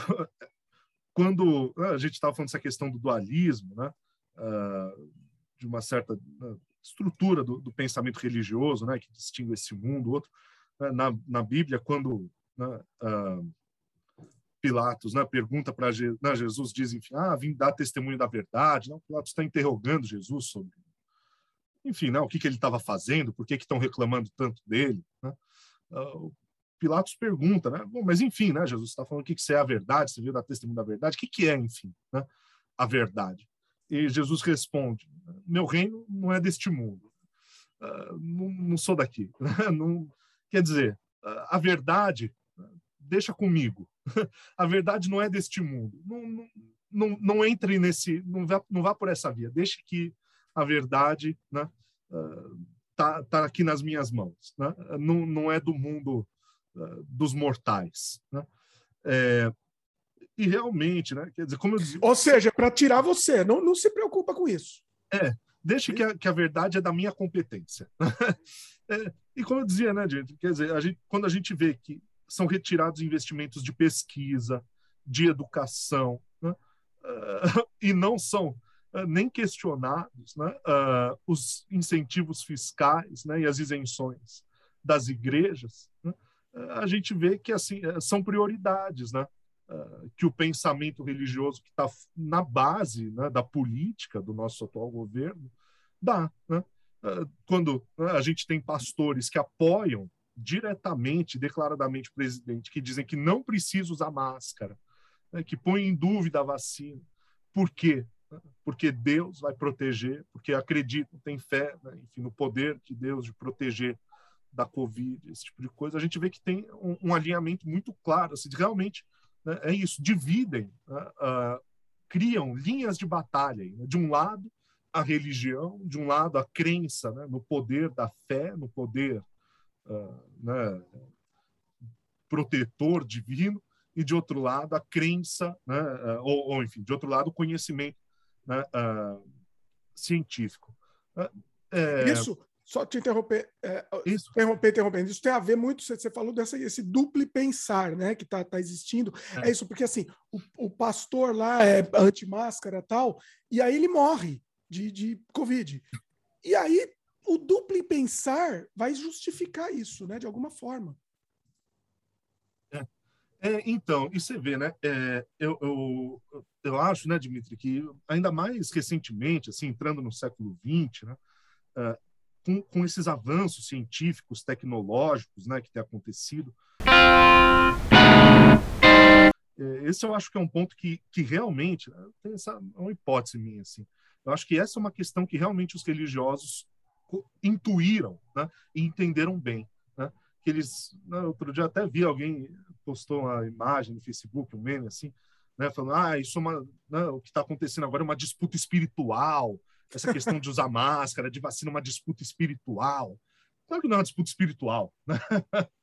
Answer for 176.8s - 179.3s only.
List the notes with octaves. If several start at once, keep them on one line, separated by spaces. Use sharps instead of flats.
C4 F4
D2 B2 G#3 D#4 F#5
G3 D#4 C5